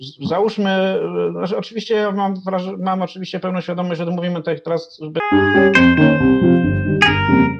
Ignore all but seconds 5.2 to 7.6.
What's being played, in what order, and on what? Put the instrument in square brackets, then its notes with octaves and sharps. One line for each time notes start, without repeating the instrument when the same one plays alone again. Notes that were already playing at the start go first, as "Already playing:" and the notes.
Already playing: [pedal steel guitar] G#4
[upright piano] G2
G3 C#4 G4
[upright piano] F2 [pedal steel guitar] C5
[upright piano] D#3 A#3 C#4 [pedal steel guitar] C5
[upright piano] C2
C3 F3 C4 F4
G1
G2 D#3 G3
[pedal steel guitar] G#4
[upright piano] G1 [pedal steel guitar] A#4
[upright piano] F2 C#3 G3 A#3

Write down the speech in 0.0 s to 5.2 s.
załóżmy, znaczy oczywiście ja mam, mam oczywiście pełną świadomość, że mówimy tak teraz,